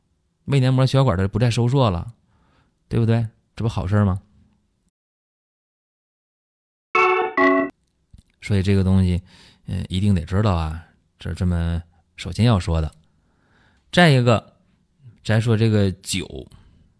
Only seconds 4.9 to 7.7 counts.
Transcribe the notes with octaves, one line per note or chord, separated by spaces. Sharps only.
F#4 A4 F#5 A5
C#4 F#4 E5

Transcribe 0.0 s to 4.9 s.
胃黏膜血管它不再收缩了，对不对？这不好事吗？